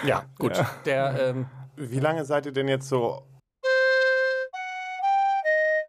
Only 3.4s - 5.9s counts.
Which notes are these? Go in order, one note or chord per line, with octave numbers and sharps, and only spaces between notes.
C5
F#5
G5
D#5